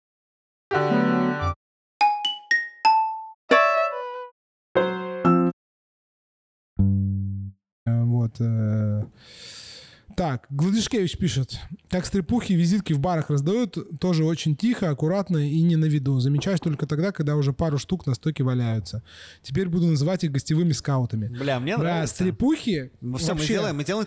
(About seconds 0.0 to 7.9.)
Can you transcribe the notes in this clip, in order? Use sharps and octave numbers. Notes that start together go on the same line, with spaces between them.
D3 F#4 G4
F#3 A3 B3
F2 D6
G#5
F#7
A#6
A5
C#5 D5 E5
B4
F#3 C5
F3 C4 E6
G2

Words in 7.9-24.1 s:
Вот. Так, Гладышкевич пишет. Как стрипухи визитки в барах раздают, тоже очень тихо, аккуратно и не на виду. Замечаешь только тогда, когда уже пару штук на стойке валяются. Теперь буду называть их гостевыми скаутами. Бля, мне Бля, нравится. стрипухи... Ну, все, мы вообще- делаем, мы делаем